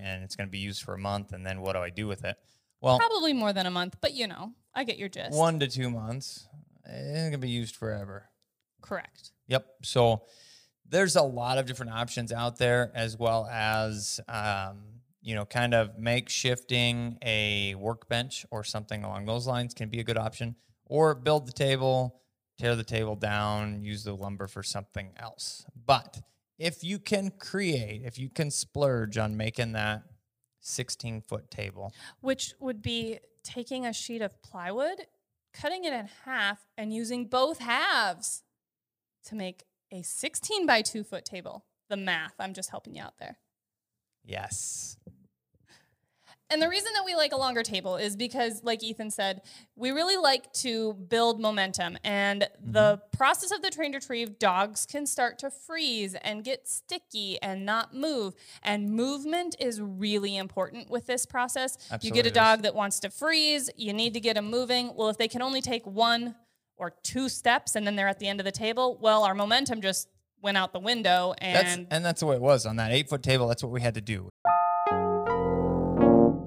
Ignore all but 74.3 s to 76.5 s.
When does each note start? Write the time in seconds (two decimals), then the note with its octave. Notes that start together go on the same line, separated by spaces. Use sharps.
74.45 F5 A5 D#6
74.87 F#2 G#4
75.26 F1 A#4 B5
75.97 A#2 D#3 C#4